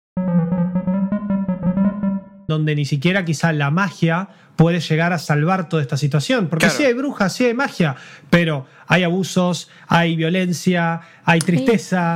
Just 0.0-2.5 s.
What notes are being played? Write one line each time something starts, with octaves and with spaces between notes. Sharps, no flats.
F#3
F3
E3
F#3
F3
F#3
F#3
G3
G#3
G3
F#3
F3
F#3
G3
G#3
G3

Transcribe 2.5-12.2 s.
donde ni siquiera quizá la magia puede llegar a salvar toda esta situación. Porque Claro. sí hay brujas, sí hay magia, pero hay abusos, hay violencia, hay tristeza.